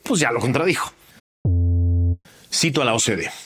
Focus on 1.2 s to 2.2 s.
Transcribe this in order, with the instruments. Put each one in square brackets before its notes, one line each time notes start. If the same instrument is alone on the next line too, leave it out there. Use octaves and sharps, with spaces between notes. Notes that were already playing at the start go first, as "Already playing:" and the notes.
[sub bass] F2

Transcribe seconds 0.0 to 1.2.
pues ya lo contradijo.